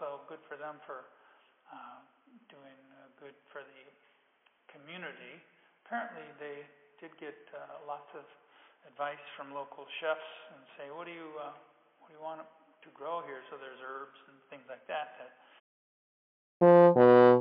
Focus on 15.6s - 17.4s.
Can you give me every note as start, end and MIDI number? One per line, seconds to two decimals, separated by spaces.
16.61 16.87 53
16.96 17.34 47